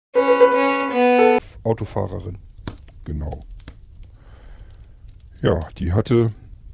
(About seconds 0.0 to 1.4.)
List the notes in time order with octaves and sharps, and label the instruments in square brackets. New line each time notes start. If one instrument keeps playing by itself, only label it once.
[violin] C#4 [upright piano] B4
[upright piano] B4
B4
[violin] C#4
B3
[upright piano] A4